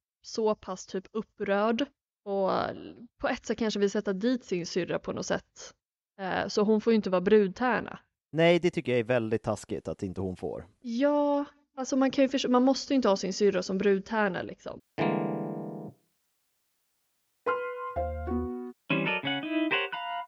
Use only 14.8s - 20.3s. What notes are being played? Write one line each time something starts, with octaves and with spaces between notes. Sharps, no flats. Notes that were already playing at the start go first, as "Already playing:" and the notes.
D3 E3 G3 G#3 A#3
B4 C6 F6
D#2 C5 F5
B3 F#4
E3 G3 C4 C#4
F#3 A4 A#4 D5 D#5
C#3 C#4 F#5
D#4 E4
G4 A#4 C5 C#5 F#5
F5 A#5 B5 F#6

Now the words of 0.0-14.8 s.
så pass typ upprörd och på ett sätt kanske vill sätta dit sin syrra på något sätt. Eh, så hon får ju inte vara brudtärna. nej det tycker jag är väldigt taskigt att inte hon får. Ja, alltså man kan ju förstå, man måste ju inte ha sin syrra som brudtärna liksom.